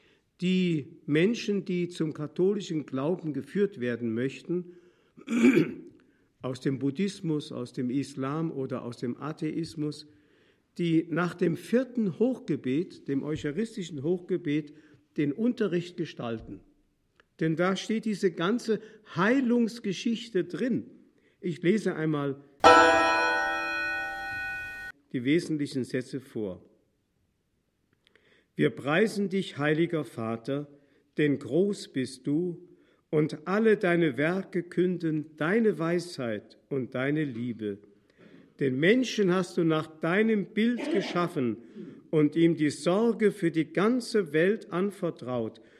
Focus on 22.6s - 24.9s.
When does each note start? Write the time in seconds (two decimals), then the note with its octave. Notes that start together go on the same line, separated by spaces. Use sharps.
22.64 D4 E4 B4 G5 E6 F#6 A#6 D#7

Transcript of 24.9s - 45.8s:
die wesentlichen Sätze vor. Wir preisen dich, heiliger Vater, denn groß bist du, und alle deine Werke künden deine Weisheit und deine Liebe. Den Menschen hast du nach deinem Bild geschaffen und ihm die Sorge für die ganze Welt anvertraut.